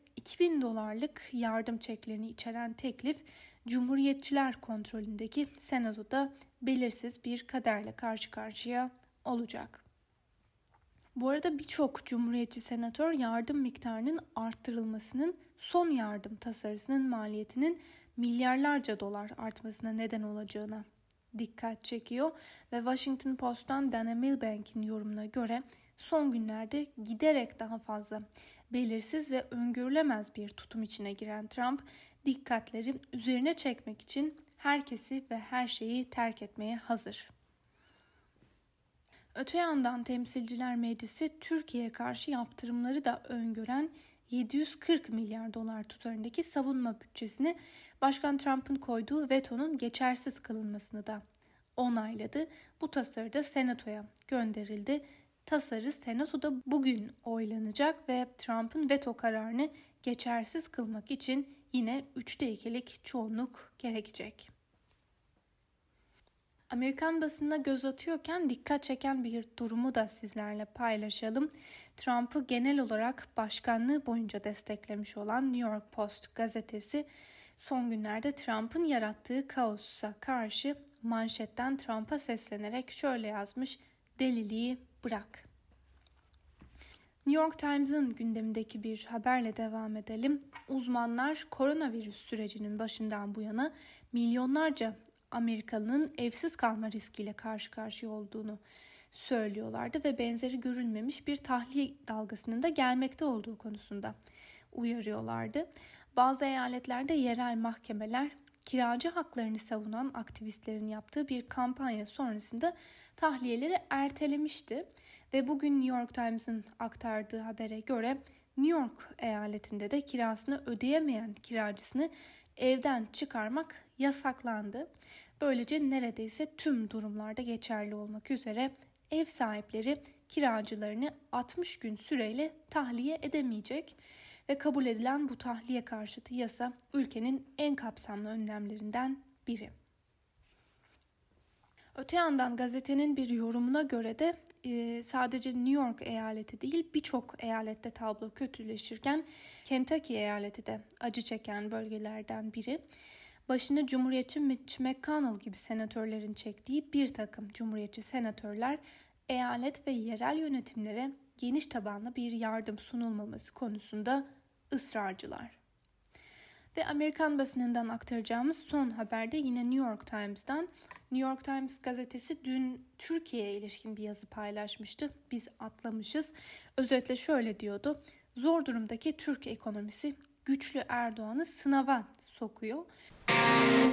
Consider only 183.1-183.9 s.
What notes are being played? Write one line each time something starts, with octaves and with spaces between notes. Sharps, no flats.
C3 A#3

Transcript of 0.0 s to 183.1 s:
2000 dolarlık yardım çeklerini içeren teklif Cumhuriyetçiler kontrolündeki Senato'da belirsiz bir kaderle karşı karşıya olacak. Bu arada birçok Cumhuriyetçi senatör yardım miktarının arttırılmasının son yardım tasarısının maliyetinin milyarlarca dolar artmasına neden olacağına dikkat çekiyor ve Washington Post'tan Dana Milbank'in yorumuna göre son günlerde giderek daha fazla belirsiz ve öngörülemez bir tutum içine giren Trump dikkatleri üzerine çekmek için herkesi ve her şeyi terk etmeye hazır. Öte yandan Temsilciler Meclisi Türkiye'ye karşı yaptırımları da öngören 740 milyar dolar tutarındaki savunma bütçesini Başkan Trump'ın koyduğu vetonun geçersiz kılınmasını da onayladı. Bu tasarı da Senato'ya gönderildi. Tasarı Senato'da bugün oylanacak ve Trump'ın veto kararını geçersiz kılmak için yine 3'te 2'lik çoğunluk gerekecek. Amerikan basınına göz atıyorken dikkat çeken bir durumu da sizlerle paylaşalım. Trump'ı genel olarak başkanlığı boyunca desteklemiş olan New York Post gazetesi son günlerde Trump'ın yarattığı kaosa karşı manşetten Trump'a seslenerek şöyle yazmış. Deliliği bırak. New York Times'ın gündemindeki bir haberle devam edelim. Uzmanlar koronavirüs sürecinin başından bu yana milyonlarca Amerikalı'nın evsiz kalma riskiyle karşı karşıya olduğunu söylüyorlardı ve benzeri görülmemiş bir tahliye dalgasının da gelmekte olduğu konusunda uyarıyorlardı. Bazı eyaletlerde yerel mahkemeler kiracı haklarını savunan aktivistlerin yaptığı bir kampanya sonrasında tahliyeleri ertelemişti ve bugün New York Times'ın aktardığı habere göre New York eyaletinde de kirasını ödeyemeyen kiracısını evden çıkarmak yasaklandı. Böylece neredeyse tüm durumlarda geçerli olmak üzere ev sahipleri kiracılarını 60 gün süreyle tahliye edemeyecek ve kabul edilen bu tahliye karşıtı yasa ülkenin en kapsamlı önlemlerinden biri. Öte yandan gazetenin bir yorumuna göre de e, sadece New York eyaleti değil birçok eyalette tablo kötüleşirken Kentucky eyaleti de acı çeken bölgelerden biri. Başını Cumhuriyetçi Mitch McConnell gibi senatörlerin çektiği bir takım Cumhuriyetçi senatörler eyalet ve yerel yönetimlere geniş tabanlı bir yardım sunulmaması konusunda ısrarcılar. Ve Amerikan basınından aktaracağımız son haberde yine New York Times'dan. New York Times gazetesi dün Türkiye'ye ilişkin bir yazı paylaşmıştı. Biz atlamışız. Özetle şöyle diyordu. Zor durumdaki Türk ekonomisi güçlü Erdoğan'ı sınava sokuyor.